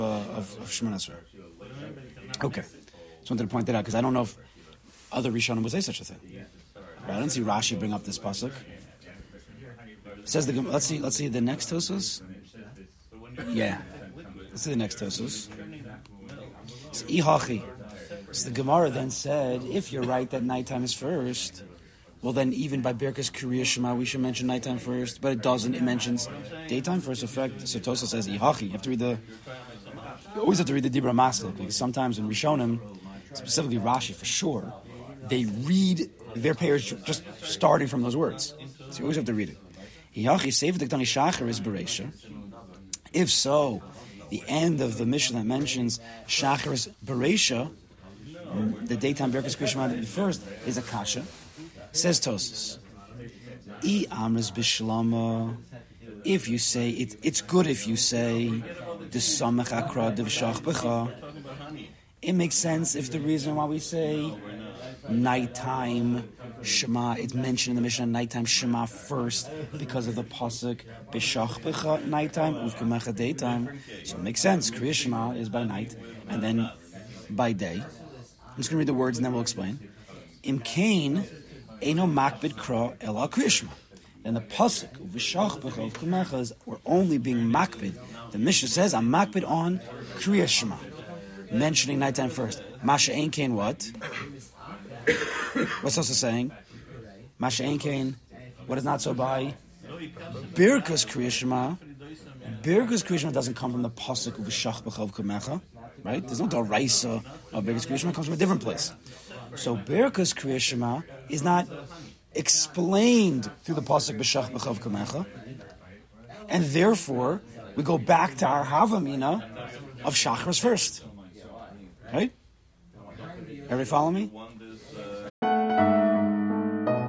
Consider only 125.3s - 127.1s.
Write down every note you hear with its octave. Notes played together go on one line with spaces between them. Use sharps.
A3 F#5
F#5
G#2 E5
G#2
A3
B2 D#5